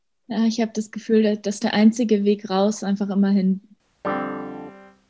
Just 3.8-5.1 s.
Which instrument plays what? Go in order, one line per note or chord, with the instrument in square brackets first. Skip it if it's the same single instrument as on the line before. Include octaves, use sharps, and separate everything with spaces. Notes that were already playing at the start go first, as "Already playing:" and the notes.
[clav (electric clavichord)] F2 D3 [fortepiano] G3 C4